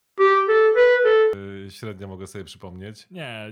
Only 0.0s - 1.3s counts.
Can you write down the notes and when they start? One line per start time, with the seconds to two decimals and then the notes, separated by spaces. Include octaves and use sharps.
0.20 G4
0.48 A4
0.76 B4
1.05 A4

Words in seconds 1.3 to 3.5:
e, średnio mogę sobie przypomnieć. Nie,